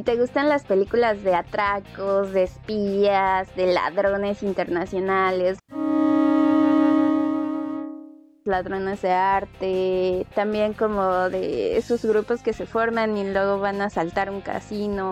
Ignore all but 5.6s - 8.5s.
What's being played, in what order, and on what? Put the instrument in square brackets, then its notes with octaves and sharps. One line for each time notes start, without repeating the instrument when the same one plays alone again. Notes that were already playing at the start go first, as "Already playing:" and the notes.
[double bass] C#4 D#4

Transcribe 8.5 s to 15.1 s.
ladrones de arte, también como de esos grupos que se forman y luego van a saltar un casino